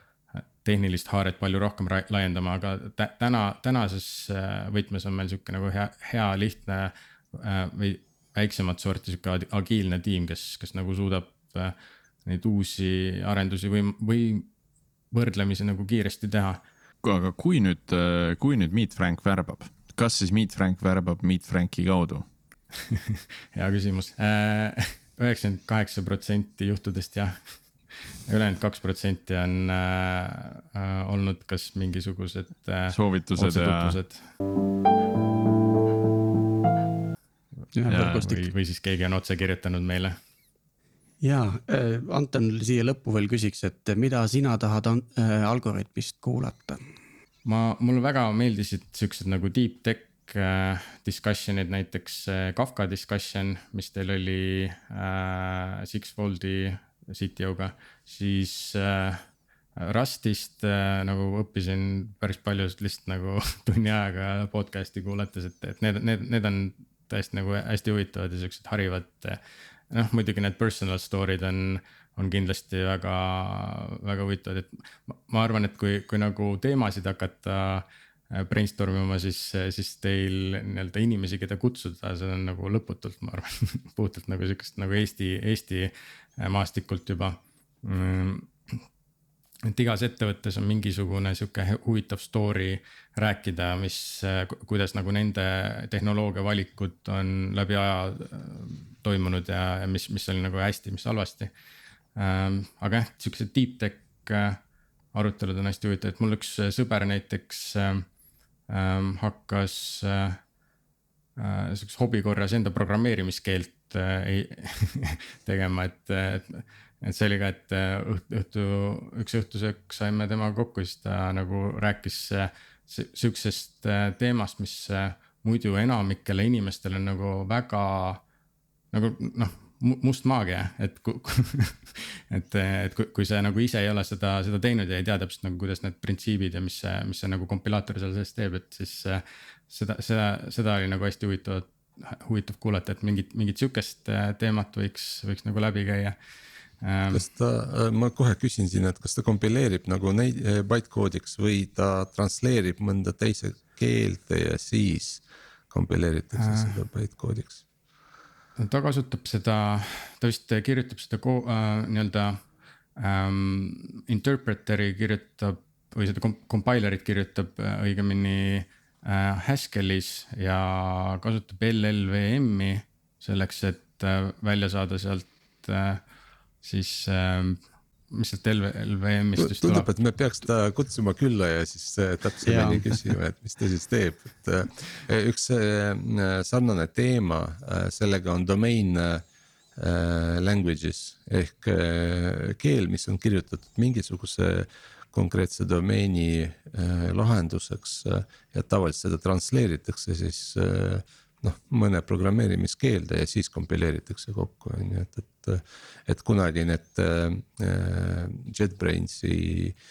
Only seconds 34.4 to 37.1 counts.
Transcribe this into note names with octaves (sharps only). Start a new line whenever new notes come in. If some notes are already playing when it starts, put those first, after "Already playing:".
Already playing: G2 G3
G2
A3 G5
A2
A2
A3
A2
A2
E3 F5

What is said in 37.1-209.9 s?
ja või, või siis keegi on otse kirjutanud meile ja äh, Anton siia lõppu veel küsiks, et mida sina tahad äh, Algorütmist kuulata? ma, mulle väga meeldisid siuksed nagu deep tech äh, discussion'id, näiteks Kafka discussion, mis teil oli äh, Sixfoldi CTO-ga, siis äh, Rustist äh, nagu õppisin päris palju lihtsalt nagu tunni ajaga podcast'i kuulates, et, et need, need, need on tõesti nagu hästi huvitavad ja siuksed harivad noh, muidugi need personal story'd on, on kindlasti väga, väga huvitavad, et ma arvan, et kui, kui nagu teemasid hakata äh, brainstorm ima, siis, siis teil nii-öelda inimesi, keda kutsuda, see on nagu lõputult, ma arvan puhtalt nagu sihukest nagu Eesti, Eesti äh, maastikult juba. Mm. Et igas ettevõttes on mingisugune sihuke huvitav story rääkida, mis, kuidas nagu nende tehnoloogia valikud on läbi aja toimunud ja, ja mis, mis oli nagu hästi, mis halvasti. Ähm, aga jah, siuksed deep tech arutelud on hästi huvitavad, mul üks sõber näiteks ähm, hakkas äh, sihukese hobi korras enda programmeerimiskeelt äh, tegema, et, et et see oli ka, et äh, õhtu, üks õhtusöök saime temaga kokku, siis ta nagu rääkis äh, sihukesest äh, teemast, mis muidu enamikele inimestele nagu väga nagu noh must maagia, et kui et, et kui, kui sa nagu ise ei ole seda, seda teinud ja ei tea täpselt nagu, kuidas need printsiibid ja mis see, mis see nagu kompilaator seal sees teeb, et siis. seda, seda, seda oli nagu hästi huvitav, huvitav kuulata, et mingit, mingit sihukest teemat võiks, võiks nagu läbi käia Ähm, kas ta, äh, ma kohe küsin siin, et kas ta kompileerib nagu neid äh, bytecode'iks või ta transleerib mõnda teise keelde ja siis kompileeritakse äh. seda bytecode'iks? Ta kasutab seda, ta vist kirjutab seda äh, nii-öelda ähm, interpreter'i kirjutab või seda compiler'it kirjutab äh, õigemini äh, Haskellis ja kasutab LLVM-i selleks, et äh, välja saada sealt äh, siis äh, mis sealt LV, LVM-ist vist tuleb. tundub, et me peaks ta kutsuma külla ja siis äh, täpsemini küsima, et mis ta siis teeb, et äh, üks äh, sarnane teema sellega on domain languages ehk keel, mis on kirjutatud mingisuguse konkreetse domeeni lahenduseks ja tavaliselt seda transleeritakse siis noh, mõne programmeerimiskeelde ja siis kompileeritakse kokku, on ju, et, et. Et kunagi need äh, JetBrainsi